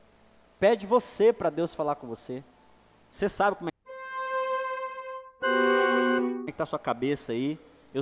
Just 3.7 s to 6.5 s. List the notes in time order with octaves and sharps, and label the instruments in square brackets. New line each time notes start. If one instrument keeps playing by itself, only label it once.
[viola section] C5
[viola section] B3 F#4 G4 [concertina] C5 F#6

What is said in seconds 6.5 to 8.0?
é que está a sua cabeça aí. Eu